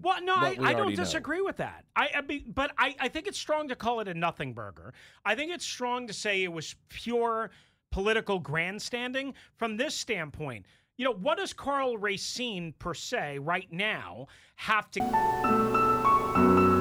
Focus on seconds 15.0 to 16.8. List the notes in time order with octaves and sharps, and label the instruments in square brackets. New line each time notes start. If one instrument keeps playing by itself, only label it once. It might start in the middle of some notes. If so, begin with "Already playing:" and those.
Already playing: [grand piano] B2 A3 F#5
A5
B2 A3 E6
E6
C#6
F#2 F#3 B3 E6
E6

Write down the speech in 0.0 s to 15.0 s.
Well, no, I, we I don't already know. disagree with that. I, I mean, but I, I think it's strong to call it a nothing burger. I think it's strong to say it was pure political grandstanding. From this standpoint, you know, what does Karl Racine per se right now have to